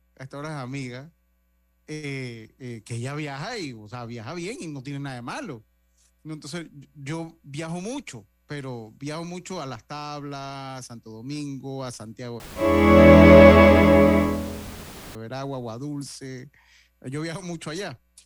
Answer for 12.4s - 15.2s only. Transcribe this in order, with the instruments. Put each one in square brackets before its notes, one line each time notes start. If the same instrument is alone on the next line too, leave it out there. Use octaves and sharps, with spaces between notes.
[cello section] E2 G#3 D4 E4 G#4 C#5